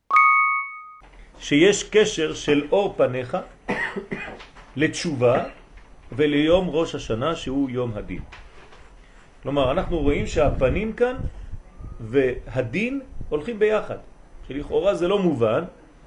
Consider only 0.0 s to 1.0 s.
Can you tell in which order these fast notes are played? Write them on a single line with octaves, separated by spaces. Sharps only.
C#6 D#6 C#7